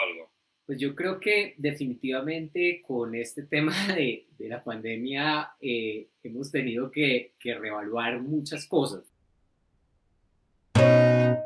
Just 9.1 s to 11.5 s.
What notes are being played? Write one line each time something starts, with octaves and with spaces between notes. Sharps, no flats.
B2 C#4 D#4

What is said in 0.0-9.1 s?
algo. Pues yo creo que definitivamente con este tema de, de la pandemia eh, hemos tenido que, que, reevaluar muchas cosas,